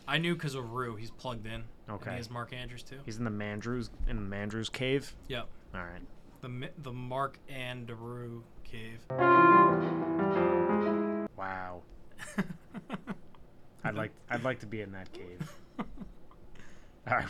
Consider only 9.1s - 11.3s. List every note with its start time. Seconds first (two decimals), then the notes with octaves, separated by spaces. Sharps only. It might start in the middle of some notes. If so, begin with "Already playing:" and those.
Already playing: C3
9.18 C#4 F4
9.36 E3
9.51 G3
9.69 E2
9.85 E3
10.01 E3
10.19 G3
10.36 F2
10.52 F2
10.69 G#3
10.86 E4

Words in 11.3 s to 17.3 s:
Wow. I'd like I'd like to be in that cave. All right.